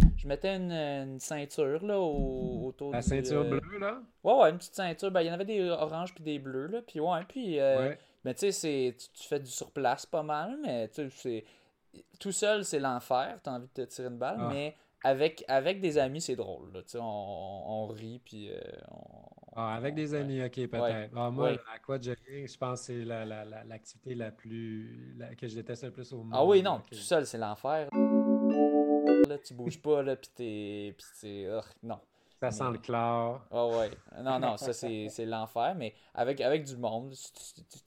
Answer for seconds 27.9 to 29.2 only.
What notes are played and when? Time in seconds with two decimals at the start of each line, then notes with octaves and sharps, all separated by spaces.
27.92 A3 C#4 F#4 C#5
28.50 D4 A4 D5 F#5
29.07 D4 F#4 B4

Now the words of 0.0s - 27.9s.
je mettais une, ceinture là, autour La ceinture euh, bleue, là? Ouais, ouais, une petite ceinture. Ben, il y en avait des oranges puis des bleus, là. Puis ouais, puis... Euh, mais tu sais, tu, fais du surplace pas mal, mais tu sais, tout seul, c'est l'enfer. T'as envie de te tirer une balle, ah. mais avec, avec des amis, c'est drôle. Là. On, on rit, puis euh, ah, avec des amis, ok, peut-être. Ah, moi, quoi jogging, je pense que c'est l'activité la, plus que je déteste le plus au monde. Ah oui, non, tout seul, c'est l'enfer.